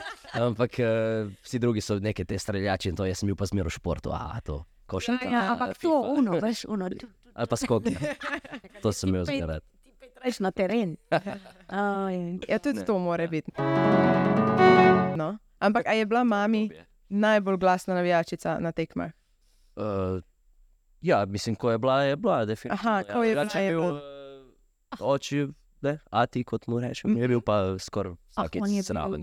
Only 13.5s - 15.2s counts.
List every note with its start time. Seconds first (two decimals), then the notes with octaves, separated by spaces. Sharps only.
13.58 C#3 E4
13.75 F#2
13.84 G#2
13.92 F#2
14.03 E2
14.14 F#2
14.25 G#2
14.36 A2
14.47 F#2
14.58 F#2 F#4
14.66 E2
14.76 F#2
14.83 A2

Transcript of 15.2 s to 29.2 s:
No. Ampak a je bila mami najbolj glasna navijačica na tekmah? Uh, ja, mislim, ko je bila, je bila, definitivno. Aha, ko je bila, Drugače je bil bila. uh, oči, ne, ati, kot mu rečem, je bil pa skoraj ah, vsakeč on je zraven.